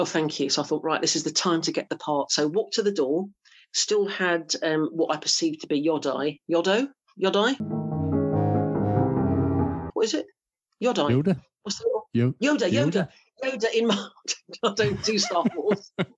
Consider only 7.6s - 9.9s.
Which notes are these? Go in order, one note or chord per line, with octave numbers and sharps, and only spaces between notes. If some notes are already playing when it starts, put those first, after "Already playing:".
Already playing: G#2 D#3 A3
D#3 A3
F#2 D#3
G#3 C#4 G#4
G#2 D#3
G#3 C#4 G#4
C2 G#2
C3 E3
C2 F#2
C3 E3
E2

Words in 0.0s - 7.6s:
Oh thank you. So i thought right this is the time to get the part. So walked to the door still had um, what I perceived to be Yodai. Yodo? Yodai?